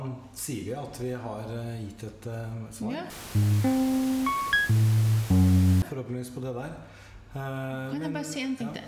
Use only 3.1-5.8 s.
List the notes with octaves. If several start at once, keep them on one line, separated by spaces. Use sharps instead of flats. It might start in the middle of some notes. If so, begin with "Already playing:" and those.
G#2
C4
C#6
G#6
A2
F#2